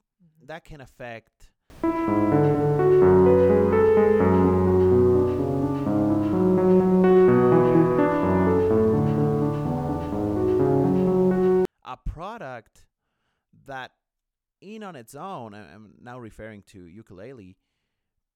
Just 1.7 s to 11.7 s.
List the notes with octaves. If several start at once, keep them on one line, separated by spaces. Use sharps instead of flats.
E4
G#2
D3
D3
F#4
F#2
B4
G#3
A4
G#3
F#2
F#2
F#4
B2
D4
C#3
D4
G#2
E4
F#3
F#3
F#3
F#4
B2
E3
E3
D4
F#2
A4
A2
D3
D3
D4
E2
D4
G#2
F#4
C#3
F#3
F#3
F#4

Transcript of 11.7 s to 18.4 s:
a product that, in on its own, I'm now referring to Yooka-Laylee.